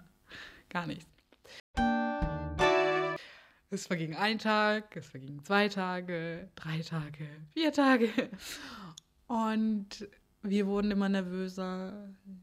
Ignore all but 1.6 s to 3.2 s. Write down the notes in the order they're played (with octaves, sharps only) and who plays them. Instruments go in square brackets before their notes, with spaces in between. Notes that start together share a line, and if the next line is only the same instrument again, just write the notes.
[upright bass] A#3 [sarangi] D4 [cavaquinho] G5
[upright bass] D#2 D3
[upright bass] D#3 [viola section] E4 D5 [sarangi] F#4 [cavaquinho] E5 A5 D6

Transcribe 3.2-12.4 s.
Es verging ein Tag, es vergingen zwei Tage, drei Tage, vier Tage. Und wir wurden immer nervöser.